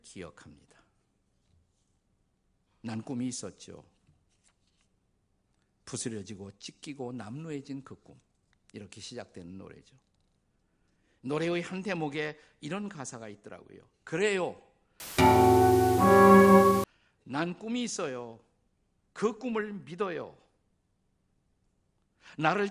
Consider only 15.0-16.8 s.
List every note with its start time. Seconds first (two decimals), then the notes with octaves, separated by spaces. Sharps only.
15.18 F2 A2 F#4
15.99 G3 C#5 C#6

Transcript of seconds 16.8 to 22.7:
난 꿈이 있어요. 그 꿈을 믿어요. 나를